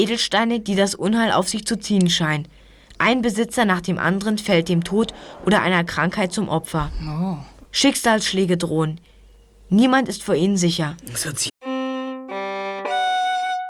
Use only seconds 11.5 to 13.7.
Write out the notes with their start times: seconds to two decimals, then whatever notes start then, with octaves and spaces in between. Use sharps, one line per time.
11.63 C4
12.30 G3
12.86 F#5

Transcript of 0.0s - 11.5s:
Edelsteine, die das Unheil auf sich zu ziehen scheinen. Ein Besitzer nach dem anderen fällt dem Tod oder einer Krankheit zum Opfer. Schicksalsschläge drohen. Niemand ist vor ihnen sicher. Das hört sich